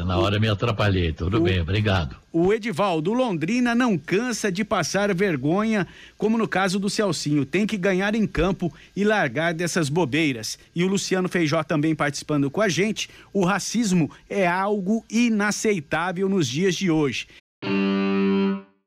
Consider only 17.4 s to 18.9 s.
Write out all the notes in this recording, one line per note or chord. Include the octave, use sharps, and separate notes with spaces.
G3 D4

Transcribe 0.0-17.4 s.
Na hora me atrapalhei. Tudo o... bem, obrigado. O Edivaldo Londrina não cansa de passar vergonha, como no caso do Celcinho. Tem que ganhar em campo e largar dessas bobeiras. E o Luciano Feijó também participando com a gente. O racismo é algo inaceitável nos dias de hoje.